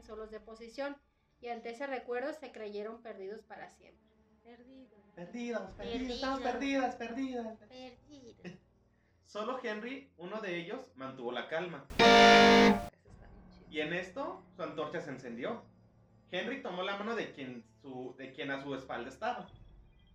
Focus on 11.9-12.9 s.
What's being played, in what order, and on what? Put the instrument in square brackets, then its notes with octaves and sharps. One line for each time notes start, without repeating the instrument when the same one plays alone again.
[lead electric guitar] G#3 A#4 [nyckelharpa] D5 F5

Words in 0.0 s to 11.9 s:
solos de posición y ante ese recuerdo se creyeron perdidos para siempre. Perdido. Perdidas, Perdidas. estamos perdidas, perdidas. Perdidos. Solo Henry, uno de ellos, mantuvo la calma.